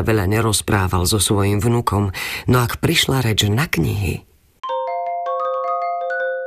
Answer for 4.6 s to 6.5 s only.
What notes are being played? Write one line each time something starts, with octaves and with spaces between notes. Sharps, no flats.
C6
C5 A#5
F5
F5
C5 C#6
D#6
C5
C#6
F5 D#6
F5
C5
F#6
C5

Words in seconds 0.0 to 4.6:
veľa nerozprával so svojím vnukom, no ak prišla reč na knihy,